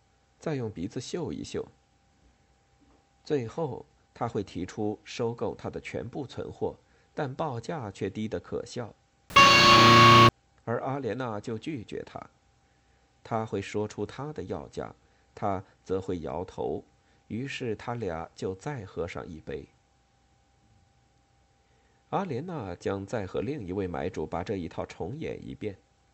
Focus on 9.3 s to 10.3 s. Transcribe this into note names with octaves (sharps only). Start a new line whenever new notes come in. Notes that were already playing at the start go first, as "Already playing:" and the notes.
A#2 C#5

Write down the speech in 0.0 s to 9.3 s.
再用鼻子嗅一嗅。最后。他会提出收购他的全部存货，但报价却低得可笑，